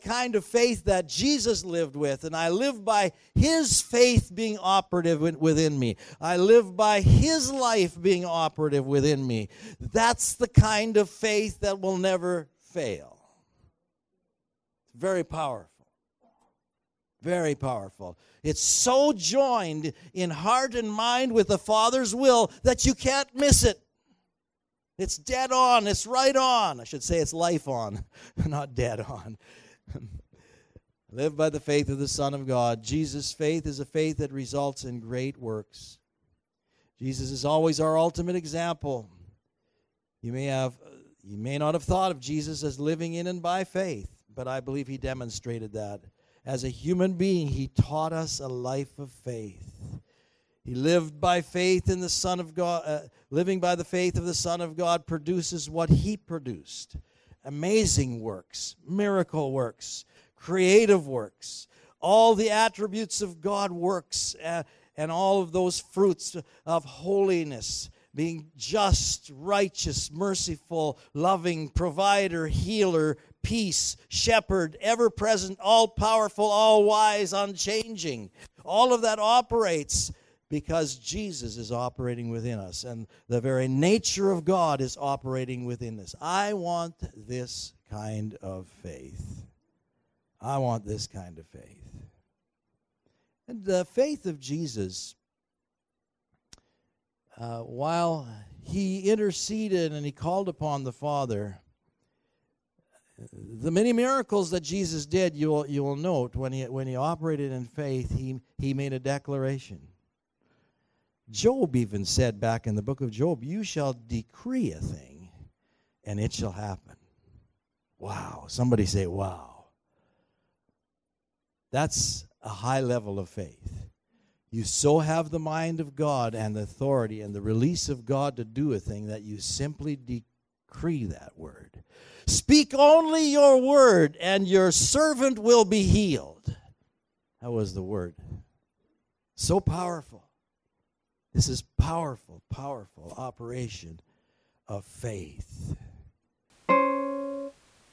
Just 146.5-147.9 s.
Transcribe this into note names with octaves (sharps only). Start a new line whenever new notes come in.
C#4 C5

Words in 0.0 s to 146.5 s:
kind of faith that Jesus lived with, and I live by His faith being operative within me. I live by His life being operative within me. That's the kind of faith that will never fail. It's very powerful. Very powerful. It's so joined in heart and mind with the Father's will that you can't miss it. It's dead on. It's right on. I should say it's life on, not dead on. Live by the faith of the Son of God. Jesus' faith is a faith that results in great works. Jesus is always our ultimate example. You may have you may not have thought of Jesus as living in and by faith, but I believe he demonstrated that. As a human being, he taught us a life of faith. He lived by faith in the Son of God. Uh, living by the faith of the Son of God produces what he produced amazing works, miracle works, creative works, all the attributes of God works, uh, and all of those fruits of holiness being just, righteous, merciful, loving, provider, healer, peace, shepherd, ever present, all powerful, all wise, unchanging. All of that operates because Jesus is operating within us and the very nature of God is operating within us. I want this kind of faith. I want this kind of faith. And the faith of Jesus, uh, while he interceded and he called upon the Father, the many miracles that Jesus did, you will, you will note when he, when he operated in faith, he, he made a declaration. Job even said back in the book of Job, You shall decree a thing, and it shall happen. Wow. Somebody say, Wow. That's a high level of faith. You so have the mind of God and the authority and the release of God to do a thing that you simply decree that word. Speak only your word, and your servant will be healed. That was the word. So powerful. This is powerful, powerful operation of faith.